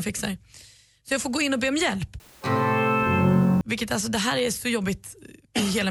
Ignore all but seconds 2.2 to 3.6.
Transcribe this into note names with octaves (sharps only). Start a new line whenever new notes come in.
A2 C3 G4 A4 C5
F#1 F#3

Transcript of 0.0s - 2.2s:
fixar. Så jag får gå in och be om hjälp,